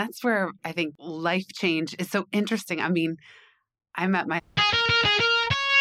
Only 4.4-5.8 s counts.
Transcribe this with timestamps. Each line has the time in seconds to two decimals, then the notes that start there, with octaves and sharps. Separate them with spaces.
4.58 G#4
4.73 A#4
4.89 A#4
5.05 G#4
5.20 A#4
5.51 C#5